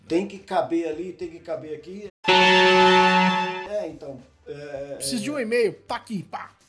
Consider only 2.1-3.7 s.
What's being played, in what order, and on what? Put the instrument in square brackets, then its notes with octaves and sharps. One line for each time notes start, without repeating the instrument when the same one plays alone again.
[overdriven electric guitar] F#3 [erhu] A5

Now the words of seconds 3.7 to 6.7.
É, então. É, Preciso é, de um e-mail, tá aqui, pá.